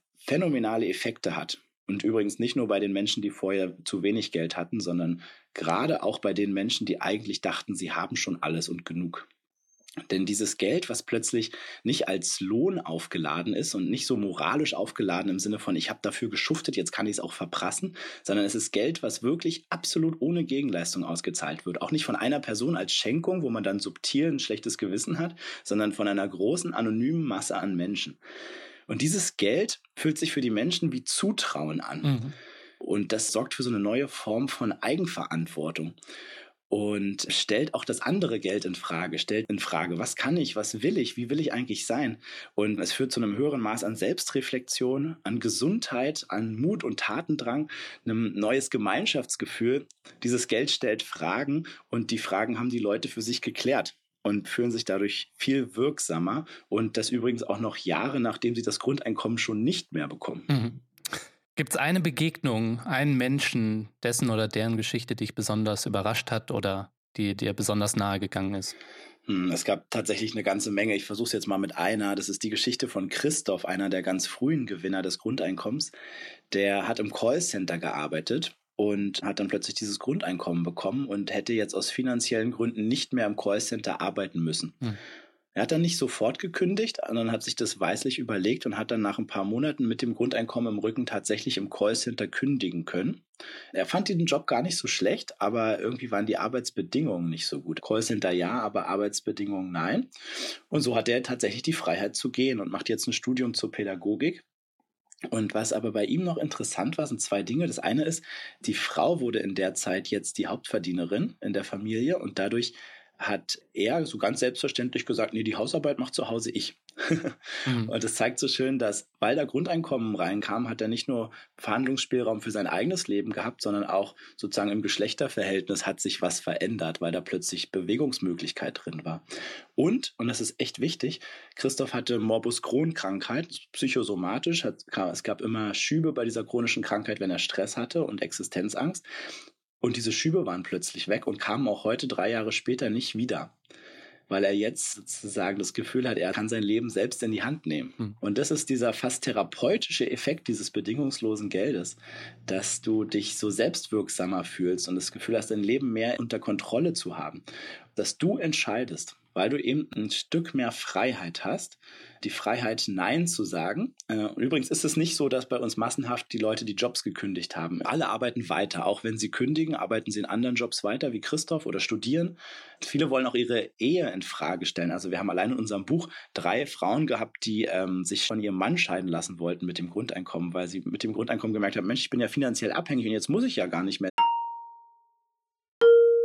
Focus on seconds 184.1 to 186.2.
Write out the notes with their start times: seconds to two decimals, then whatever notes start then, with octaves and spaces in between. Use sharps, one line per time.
184.18 A#5
185.81 A#4